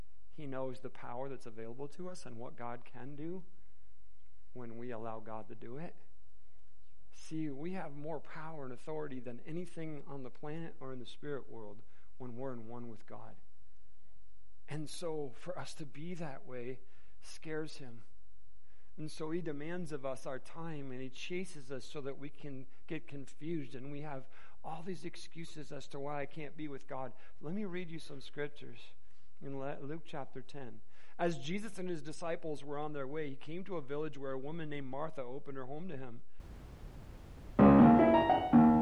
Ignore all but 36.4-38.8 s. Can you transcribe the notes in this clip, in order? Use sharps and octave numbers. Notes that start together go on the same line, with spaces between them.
C#2
D#2
E4
A#5
F#5
D#2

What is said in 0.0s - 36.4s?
He knows the power that's available to us and what God can do when we allow God to do it. See, we have more power and authority than anything on the planet or in the spirit world when we're in one with God. And so for us to be that way scares him. And so he demands of us our time and he chases us so that we can get confused and we have all these excuses as to why I can't be with God. Let me read you some scriptures in Luke chapter 10. As Jesus and his disciples were on their way, he came to a village where a woman named Martha opened her home to him.